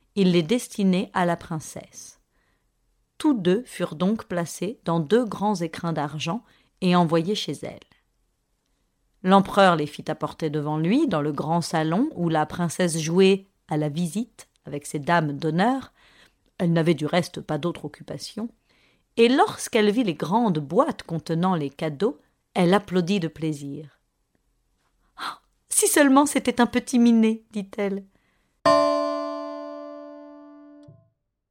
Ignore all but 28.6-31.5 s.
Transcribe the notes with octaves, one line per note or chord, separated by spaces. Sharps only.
D4 E5 C6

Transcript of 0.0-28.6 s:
il les destinait à la princesse. Tous deux furent donc placés dans deux grands écrins d'argent et envoyés chez elle. L'empereur les fit apporter devant lui dans le grand salon où la princesse jouait à la visite avec ses dames d'honneur. Elle n'avait du reste pas d'autre occupation. Et lorsqu'elle vit les grandes boîtes contenant les cadeaux, elle applaudit de plaisir. Ah, si seulement c'était un petit minet, dit-elle.